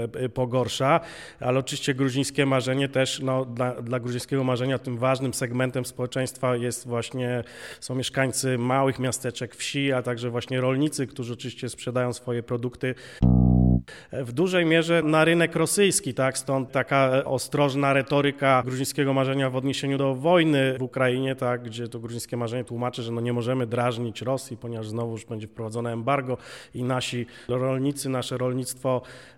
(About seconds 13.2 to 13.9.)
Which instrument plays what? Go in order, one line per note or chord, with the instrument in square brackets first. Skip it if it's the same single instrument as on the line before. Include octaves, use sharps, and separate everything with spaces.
[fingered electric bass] B1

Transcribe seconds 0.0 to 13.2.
e, pogorsza, ale oczywiście gruzińskie marzenie też, no, dla, dla gruzińskiego marzenia tym ważnym segmentem społeczeństwa jest właśnie, są mieszkańcy małych miasteczek, wsi, a także właśnie rolnicy, którzy oczywiście sprzedają swoje produkty